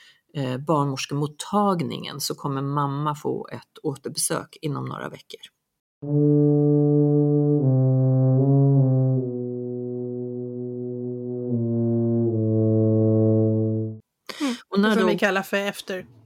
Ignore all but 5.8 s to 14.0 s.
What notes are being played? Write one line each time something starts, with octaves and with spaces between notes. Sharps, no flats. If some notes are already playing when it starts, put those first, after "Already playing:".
D3
C3
C#3
C3
B2
A#2
A2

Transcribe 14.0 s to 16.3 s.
Mm. Och när som då, vi kallar för efter,